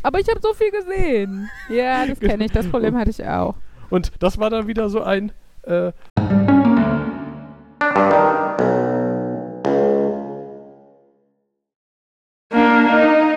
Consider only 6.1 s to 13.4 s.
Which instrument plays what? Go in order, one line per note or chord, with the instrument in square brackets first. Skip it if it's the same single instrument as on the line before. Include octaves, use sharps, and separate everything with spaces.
[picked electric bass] G#2
G3
C#4
A#3
D2
[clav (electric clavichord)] D4
G2
D#3
B1
C#2
[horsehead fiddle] A#3 D4
D#4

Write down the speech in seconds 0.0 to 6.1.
Aber ich habe so viel gesehen. Ja, das kenne ich. Das Problem hatte ich auch. Und das war dann wieder so ein, äh,